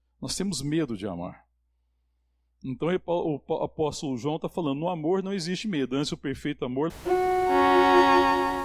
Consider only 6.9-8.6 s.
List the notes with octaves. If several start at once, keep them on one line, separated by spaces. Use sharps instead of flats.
F#4
C#4 A#5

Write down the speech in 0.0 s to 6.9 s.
Nós temos medo de amar. Então o apóstolo João está falando: no amor não existe medo, antes o perfeito amor